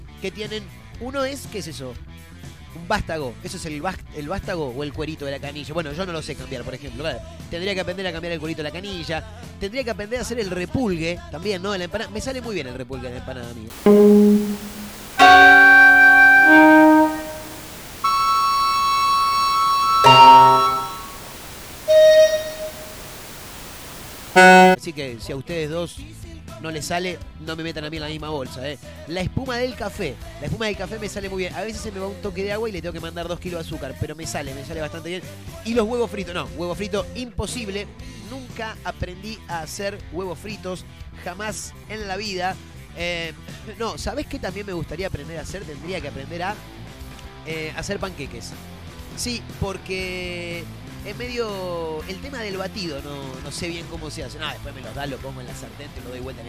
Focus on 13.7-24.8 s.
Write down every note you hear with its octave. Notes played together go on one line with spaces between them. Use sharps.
G#3
C#4 G4 F#5 G5
D#4
C#6 E6
C3 A#5
D#5
F#3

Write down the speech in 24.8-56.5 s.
Así que si a ustedes dos no les sale, no me metan a mí en la misma bolsa, ¿eh? La espuma del café. La espuma del café me sale muy bien. A veces se me va un toque de agua y le tengo que mandar dos kilos de azúcar, pero me sale, me sale bastante bien. Y los huevos fritos, no, huevo frito imposible. Nunca aprendí a hacer huevos fritos, jamás en la vida. Eh, no, ¿sabés qué también me gustaría aprender a hacer? Tendría que aprender a eh, hacer panqueques. Sí, porque es medio. El tema del batido, no, no sé bien cómo se hace. No, después me los da, lo pongo en la sartén, te lo doy vuelta en